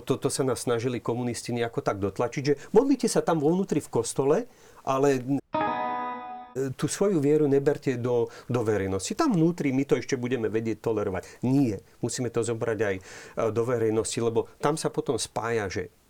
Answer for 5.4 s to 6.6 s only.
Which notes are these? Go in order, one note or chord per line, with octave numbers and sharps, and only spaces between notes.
D#4
G#4
B3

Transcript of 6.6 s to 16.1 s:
tú svoju vieru neberte do, do verejnosti. Tam vnútri my to ešte budeme vedieť tolerovať. Nie. Musíme to zobrať aj e, do verejnosti, lebo tam sa potom spája, že